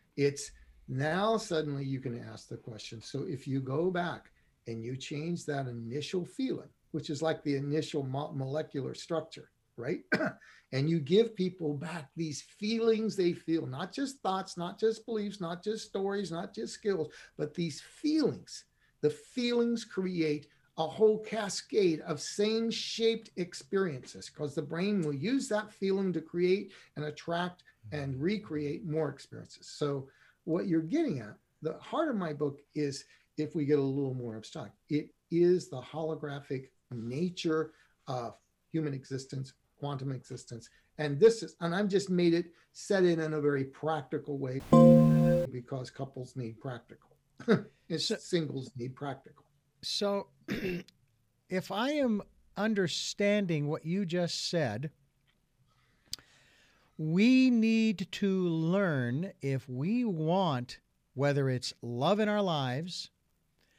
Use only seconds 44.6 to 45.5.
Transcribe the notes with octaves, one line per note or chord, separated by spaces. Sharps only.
D#3 A#3 F4 C5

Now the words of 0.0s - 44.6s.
it's now suddenly you can ask the question. So if you go back and you change that initial feeling, which is like the initial mo- molecular structure, right? and you give people back these feelings they feel, not just thoughts, not just beliefs, not just stories, not just skills, but these feelings. The feelings create a whole cascade of same shaped experiences because the brain will use that feeling to create and attract and recreate more experiences. So, what you're getting at, the heart of my book is if we get a little more abstract, it is the holographic nature of human existence, quantum existence. And this is, and I've just made it set in in a very practical way